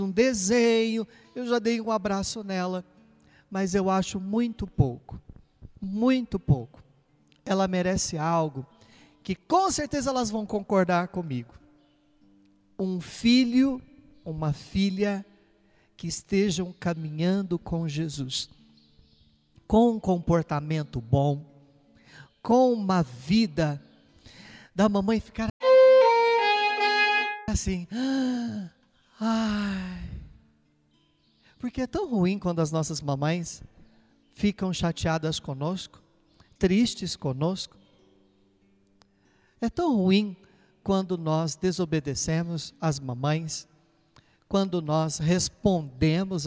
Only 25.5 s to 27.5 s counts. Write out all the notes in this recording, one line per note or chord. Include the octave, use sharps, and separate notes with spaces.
C5
A#4
G#4
G#4